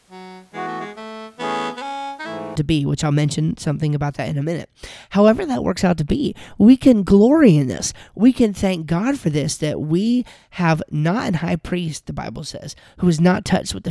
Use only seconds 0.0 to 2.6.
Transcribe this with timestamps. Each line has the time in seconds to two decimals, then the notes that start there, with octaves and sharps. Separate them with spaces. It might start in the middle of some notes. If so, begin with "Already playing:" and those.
0.10 F#3
0.53 E3 G#3 B3 F#4
0.67 A3
0.80 G#3
0.97 A3
1.39 E3 A3 B3 C#4 G#4
1.76 B3
1.82 C#4
2.19 D#4
2.25 G#2 E3 A3 E4